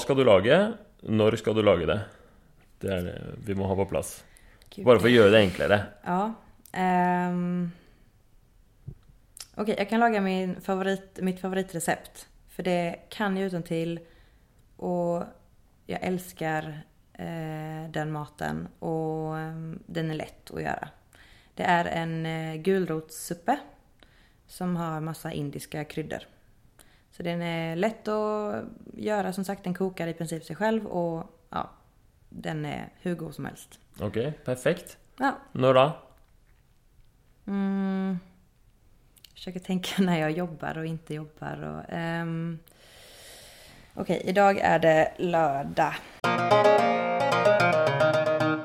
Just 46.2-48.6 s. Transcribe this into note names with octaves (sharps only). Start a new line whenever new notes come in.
F3 A#3
F3 A#3
G#3 C#4
G#3 C#4
F3 A#3
C#4
F3 A#3
G#3
F3
D#3
C#3
D#3
D#3
D#3
D#3